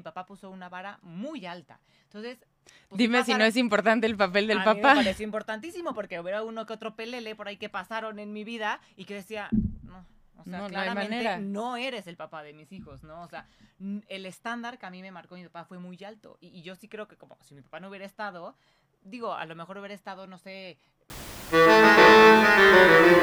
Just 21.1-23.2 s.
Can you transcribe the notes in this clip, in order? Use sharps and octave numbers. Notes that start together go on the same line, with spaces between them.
E3
A3
G#3
E3 F#3 A3
G#3
G3
F#3
E3
F3